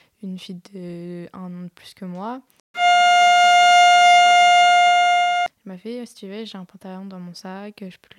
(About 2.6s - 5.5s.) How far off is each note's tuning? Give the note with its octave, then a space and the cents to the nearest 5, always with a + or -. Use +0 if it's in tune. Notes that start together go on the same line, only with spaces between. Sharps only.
F5 +25